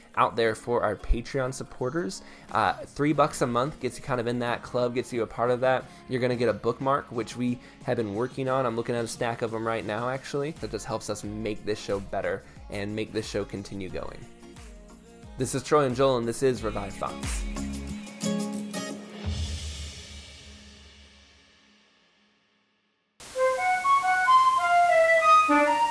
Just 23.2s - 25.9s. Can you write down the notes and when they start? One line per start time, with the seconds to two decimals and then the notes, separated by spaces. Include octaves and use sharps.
23.36 C5
23.55 F#5
23.83 C#6
24.01 F#5
24.26 C6
24.57 F5
24.88 E5
25.19 D#6
25.48 D4
25.65 A#5